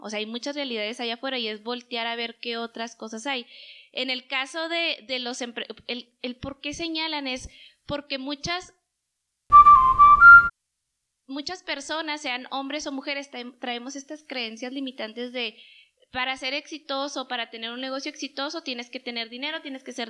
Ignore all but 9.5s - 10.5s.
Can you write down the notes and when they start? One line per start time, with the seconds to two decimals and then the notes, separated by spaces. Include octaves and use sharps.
9.52 D6
9.64 D6
9.75 C6
9.98 D6
10.20 F6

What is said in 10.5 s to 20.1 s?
muchas personas, sean hombres o mujeres, traem- traemos estas creencias limitantes de para ser exitoso, para tener un negocio exitoso, tienes que tener dinero, tienes que ser